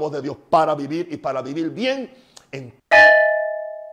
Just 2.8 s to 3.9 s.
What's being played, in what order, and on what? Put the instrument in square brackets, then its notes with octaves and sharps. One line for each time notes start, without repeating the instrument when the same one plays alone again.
[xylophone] D#5 E5 G#5 A6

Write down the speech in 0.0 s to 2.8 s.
voz de Dios para vivir y para vivir bien en